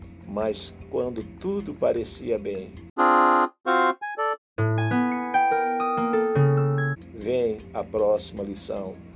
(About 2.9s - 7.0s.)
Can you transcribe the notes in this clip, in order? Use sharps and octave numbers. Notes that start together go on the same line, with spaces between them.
C4 D4 F4 G#4
C4 F4 F#4 C5 F5 C#6
G#5
A4 D5
A2
G#5
B3
C#7
G5
A#4
D#6
A#3
A4
C#3
E6
G#6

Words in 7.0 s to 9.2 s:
vem a próxima lição.